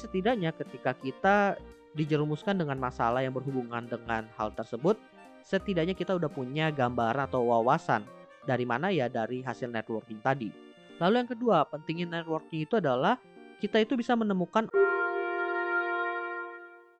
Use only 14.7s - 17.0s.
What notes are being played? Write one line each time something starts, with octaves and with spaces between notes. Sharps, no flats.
F4 G4 A#4